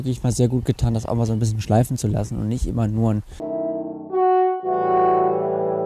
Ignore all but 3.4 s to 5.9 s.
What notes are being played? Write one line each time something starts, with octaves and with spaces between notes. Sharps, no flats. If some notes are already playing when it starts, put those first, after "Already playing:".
Already playing: F#2 D#3 A3 E4
F#4
A2 E3 G3 F#4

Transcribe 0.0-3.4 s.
wirklich mal sehr gut getan, das auch mal so ein bisschen schleifen zu lassen und nicht immer nur